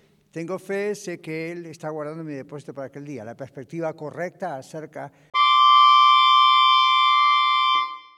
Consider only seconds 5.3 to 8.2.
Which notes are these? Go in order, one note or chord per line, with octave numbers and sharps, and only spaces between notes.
C6 D6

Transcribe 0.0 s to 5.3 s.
tengo fe, sé que Él está guardando mi depósito para aquel día. La perspectiva correcta acerca